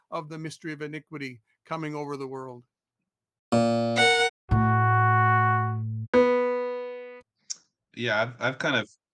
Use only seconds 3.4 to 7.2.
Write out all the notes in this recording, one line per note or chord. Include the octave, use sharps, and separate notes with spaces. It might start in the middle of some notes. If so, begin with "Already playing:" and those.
A#2
A#4 F#5
A2 F#4
B3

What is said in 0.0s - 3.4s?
of the mystery of iniquity coming over the world.